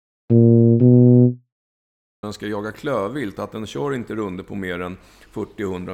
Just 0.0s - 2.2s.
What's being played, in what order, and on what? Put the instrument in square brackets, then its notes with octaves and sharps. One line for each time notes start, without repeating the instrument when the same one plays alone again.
[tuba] A#2
B2